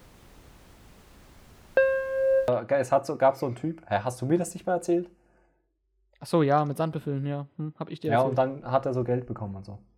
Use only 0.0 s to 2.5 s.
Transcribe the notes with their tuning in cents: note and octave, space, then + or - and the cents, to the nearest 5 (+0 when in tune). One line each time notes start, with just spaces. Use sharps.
C5 +35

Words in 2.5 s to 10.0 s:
da, es hat so, gab so einen Typ. Hä, hast du mir das nicht mal erzählt? Ach so, ja, mit Sand befüllen, ja. Hm, hab ich dir Ja, und erzählt. dann hat er so Geld bekommen und so.